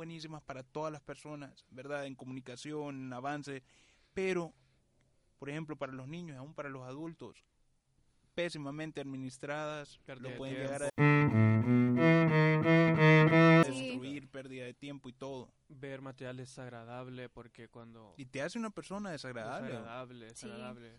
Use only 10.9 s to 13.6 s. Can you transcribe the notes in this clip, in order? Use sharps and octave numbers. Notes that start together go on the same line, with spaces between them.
D3
A2
B2
E3
D#3
E3
D#3
E3